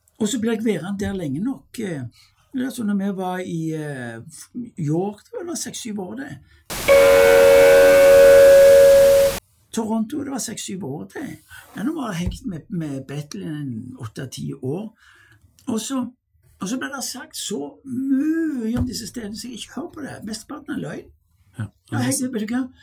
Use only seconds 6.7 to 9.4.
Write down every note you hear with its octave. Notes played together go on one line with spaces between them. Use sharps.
A#4 C#5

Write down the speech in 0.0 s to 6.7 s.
Og så ble jeg værende der lenge nok. eh, sånn når vi var i eh, York, det var seks-syv år, det.